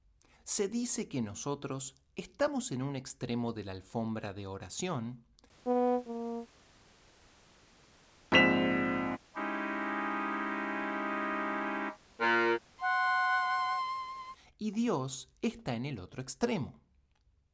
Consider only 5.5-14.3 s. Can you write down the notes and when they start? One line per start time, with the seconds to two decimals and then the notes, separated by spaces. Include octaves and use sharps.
5.67 B3
6.06 A#3
8.32 A#1 G#2 C4 B6 E7 F7
9.35 G#3 C#4 D#4 E4 G4
12.20 A#2
12.82 F#5 C6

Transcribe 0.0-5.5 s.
Se dice que nosotros estamos en un extremo de la alfombra de oración